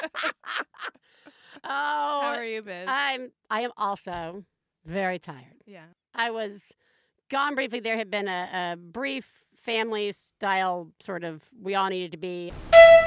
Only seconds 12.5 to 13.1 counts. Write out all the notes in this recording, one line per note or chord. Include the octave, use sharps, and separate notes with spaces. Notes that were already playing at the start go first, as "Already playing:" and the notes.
E5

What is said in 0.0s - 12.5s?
How oh, are you, Biz? I'm. I am also very tired. yeah. I was gone briefly. There had been a, a brief family style sort of, we all needed to be